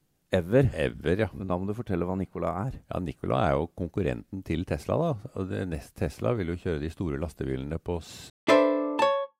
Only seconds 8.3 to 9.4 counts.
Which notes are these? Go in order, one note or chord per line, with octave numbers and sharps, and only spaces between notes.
D4 A4 B4 C5 D5 E5
C#5 A5